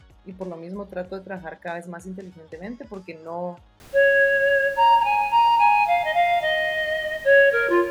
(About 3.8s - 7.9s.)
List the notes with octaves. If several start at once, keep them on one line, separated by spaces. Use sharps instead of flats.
C#5
A#5
A#5
G#5
A#5
G#5
F5
D#5
F5
D#5
C#5
A#4
F4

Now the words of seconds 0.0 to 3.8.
y por lo mismo trato de trabajar cada vez más inteligentemente porque no,